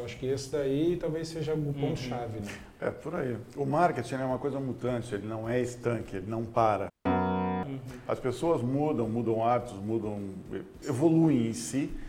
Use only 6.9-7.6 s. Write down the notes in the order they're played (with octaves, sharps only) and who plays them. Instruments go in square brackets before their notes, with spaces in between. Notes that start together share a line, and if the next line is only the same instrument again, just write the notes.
[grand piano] F#2 [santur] B3